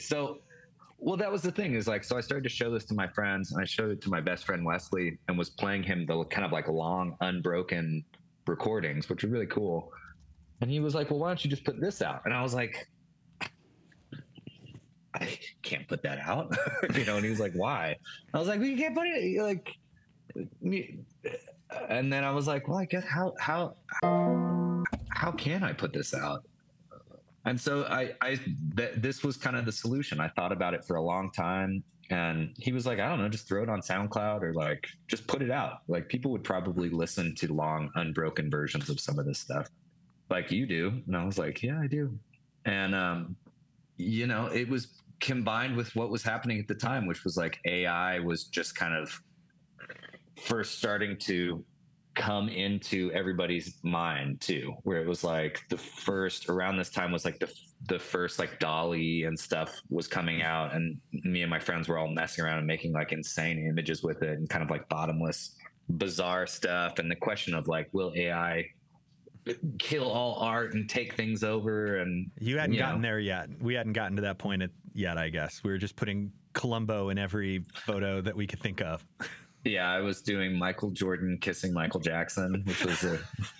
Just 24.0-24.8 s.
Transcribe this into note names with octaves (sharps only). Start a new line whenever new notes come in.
F3 D#5 F5
B3
F3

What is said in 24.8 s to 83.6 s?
how can I put this out?" And so I, I th- this was kind of the solution. I thought about it for a long time, and he was like, I don't know, just throw it on SoundCloud or like just put it out. Like people would probably listen to long, unbroken versions of some of this stuff, like you do. And I was like, Yeah, I do. And um, you know, it was combined with what was happening at the time, which was like AI was just kind of first starting to come into everybody's mind too where it was like the first around this time was like the the first like DALL-E and stuff was coming out and me and my friends were all messing around and making like insane images with it and kind of like bottomless bizarre stuff and the question of like will ai kill all art and take things over and You hadn't you gotten know. there yet. We hadn't gotten to that point yet, I guess. We were just putting Columbo in every photo that we could think of. Yeah, I was doing Michael Jordan kissing Michael Jackson, which was a